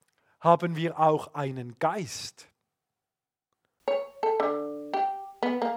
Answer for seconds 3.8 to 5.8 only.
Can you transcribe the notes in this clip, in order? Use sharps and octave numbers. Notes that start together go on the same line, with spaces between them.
C#5
A4
D3
G4
B3
A#3